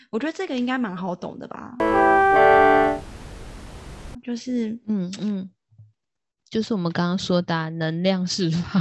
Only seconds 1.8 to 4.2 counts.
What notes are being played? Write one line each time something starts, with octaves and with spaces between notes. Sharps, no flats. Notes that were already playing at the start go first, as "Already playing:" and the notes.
Already playing: A2 E3 A3 E4
G4
D3 A3 D4